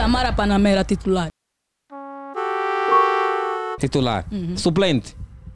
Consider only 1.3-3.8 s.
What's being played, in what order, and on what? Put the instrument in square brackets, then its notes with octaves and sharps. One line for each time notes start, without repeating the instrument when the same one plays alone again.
[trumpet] C#4
[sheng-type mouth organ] F#4 A4 [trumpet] G4
[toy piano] A#4 C#6